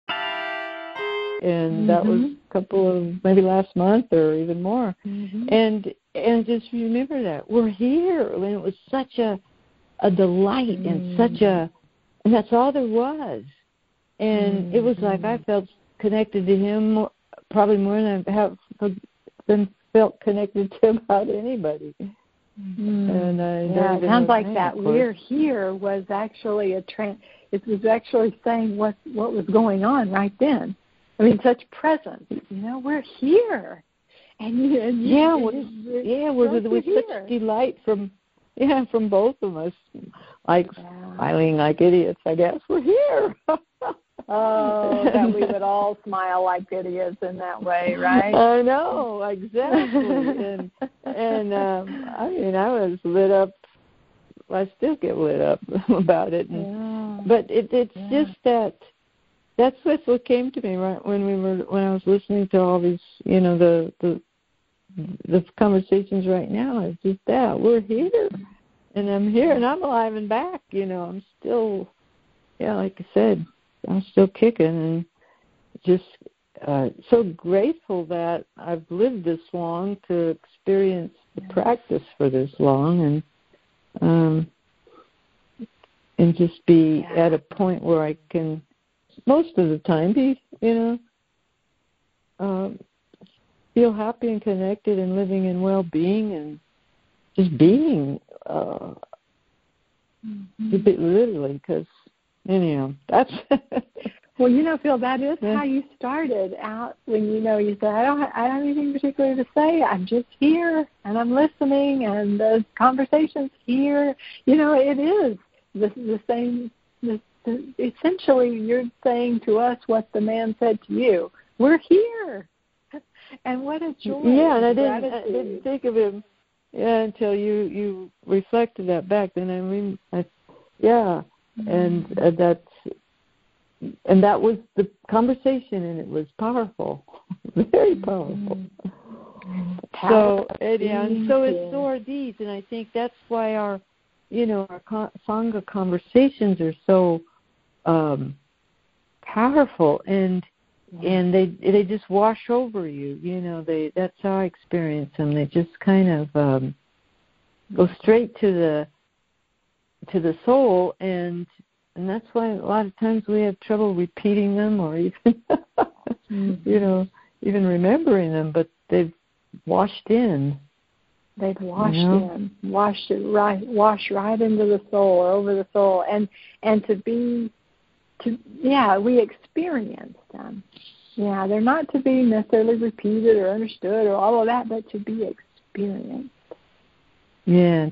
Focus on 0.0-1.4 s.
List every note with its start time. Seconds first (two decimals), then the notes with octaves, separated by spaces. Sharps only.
0.09 E4 G4 F5 A5
0.96 G#4 C5 A#5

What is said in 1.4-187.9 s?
and mm-hmm. that was a couple of maybe last month or even more. Mm-hmm. And and just remember that. We're here and it was such a a delight mm-hmm. and such a and that's all there was. And mm-hmm. it was like I mm-hmm. felt connected to him probably more than I have been felt connected to about anybody. Mm. And I yeah, it sounds like that. We're here was actually a trans. It was actually saying what what was going on right then. I mean, such presence. You know, we're here. And, and yeah, with, yeah, with, with such delight from yeah, from both of us, like yeah. smiling like idiots. I guess we're here. oh, that we would all smile like idiots in that way, right? I know exactly, and and um, I mean, I was lit up. I still get lit up about it, and, yeah. but it, it's yeah. just that. That's what came to me right when we were when I was listening to all these, you know, the the the conversations right now is just that we're here and I'm here and I'm alive and back. You know, I'm still, yeah, like I said, I'm still kicking and just uh, so grateful that I've lived this long to experience the practice for this long and um and just be at a point where I can most of the time be, you know, um feel happy and connected and living in well being and just being uh mm-hmm. literally because anyhow that's well you know phil that is yeah. how you started out when you know you said i don't i don't have anything particular to say i'm just here and i'm listening and the conversation's here you know it is the the same the, the, essentially you're saying to us what the man said to you we're here and what a joy! Yeah, and I didn't, I didn't think of him, yeah, until you you reflected that back. Then I mean, I, yeah. And uh, that's and that was the conversation, and it was powerful, very powerful. Mm-hmm. So yeah, and so it's so are these, and I think that's why our, you know, our sangha conversations are so um, powerful and and they they just wash over you you know they that's how i experience them they just kind of um go straight to the to the soul and and that's why a lot of times we have trouble repeating them or even mm-hmm. you know even remembering them but they've washed in. They've washed you know? in. Washed it right wash right into the soul or over the soul and and to be to yeah we experience them. Yeah they're not to be necessarily repeated or understood or all of that but to be experienced. Yeah